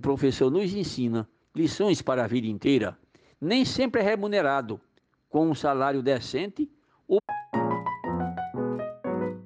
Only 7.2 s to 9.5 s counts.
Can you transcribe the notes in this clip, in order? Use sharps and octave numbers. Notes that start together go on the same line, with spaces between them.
G#5
A#2 F3 G#3 C#4 A#5
B5
B5
F2 F3 B3 A#5
F#5
F#5
B2 G#3 B3
D#5
G#2 F#3 B3 C#5
B4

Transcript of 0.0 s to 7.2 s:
professor nos ensina lições para a vida inteira. Nem sempre é remunerado. Com um salário decente, o